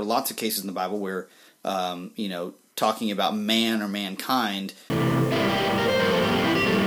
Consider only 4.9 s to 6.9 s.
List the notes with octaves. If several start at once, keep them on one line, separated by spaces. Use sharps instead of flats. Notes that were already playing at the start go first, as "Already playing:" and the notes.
Already playing: C3 E3 A3
A2 G3 A#3 E4
G4
A#4
C5
G2 F3 A#3 A#4
A4
G4
A#3
C4
E4
G4
A2 G3 A#3 A4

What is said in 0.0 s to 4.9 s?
are lots of cases in the Bible where um, you know talking about man or mankind